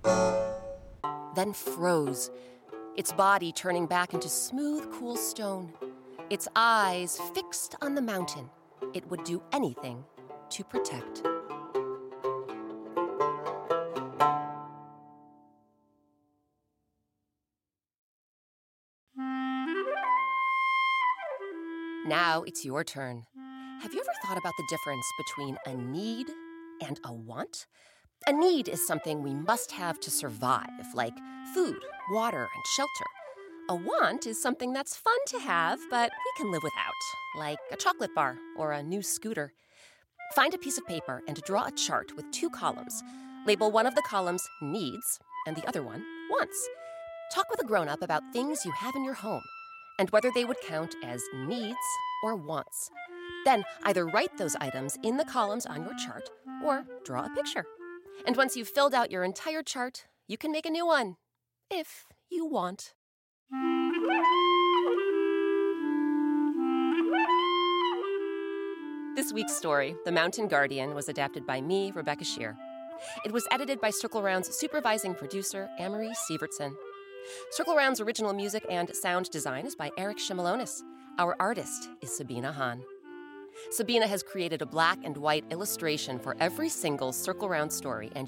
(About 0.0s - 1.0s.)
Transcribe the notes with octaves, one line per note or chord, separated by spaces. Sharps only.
A2 F#3 C#4 A4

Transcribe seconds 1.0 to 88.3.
then froze, its body turning back into smooth, cool stone, its eyes fixed on the mountain it would do anything to protect. Now it's your turn. Have you ever thought about the difference between a need and a want? A need is something we must have to survive, like food, water, and shelter. A want is something that's fun to have, but we can live without, like a chocolate bar or a new scooter. Find a piece of paper and draw a chart with two columns. Label one of the columns needs and the other one wants. Talk with a grown up about things you have in your home and whether they would count as needs or wants. Then either write those items in the columns on your chart or draw a picture. And once you've filled out your entire chart, you can make a new one if you want. This week's story, The Mountain Guardian, was adapted by me, Rebecca Sheir. It was edited by Circle Round's supervising producer, Amory Sievertson. Circle Round's original music and sound design is by Eric Shimelonis. Our artist is Sabina Hahn. Sabina has created a black and white illustration for every single Circle Round story, and